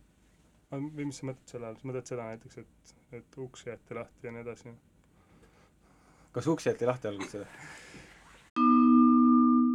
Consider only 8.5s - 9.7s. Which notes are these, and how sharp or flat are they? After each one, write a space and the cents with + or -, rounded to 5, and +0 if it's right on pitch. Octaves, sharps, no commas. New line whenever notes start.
B3 +0 D#4 +15 D6 +35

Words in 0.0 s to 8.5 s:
või mis sa mõtled selle all, sa mõtled seda näiteks, et, et uks jäeti lahti ja nii edasi? kas uks jäeti lahti alguses või?